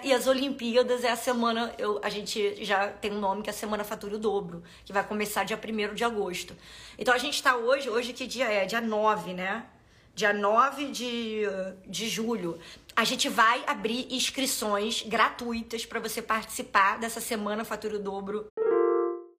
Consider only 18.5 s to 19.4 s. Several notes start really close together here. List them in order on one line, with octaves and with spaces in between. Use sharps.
A4 A#4 G4 F4